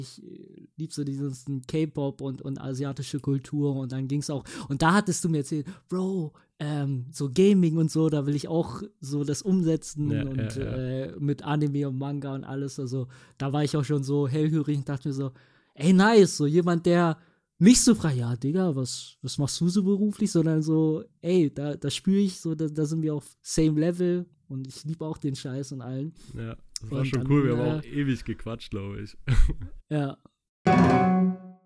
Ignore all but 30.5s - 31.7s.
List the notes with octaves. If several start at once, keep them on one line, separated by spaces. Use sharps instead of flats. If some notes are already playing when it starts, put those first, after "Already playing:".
F#3
B2
F2
C3
F#3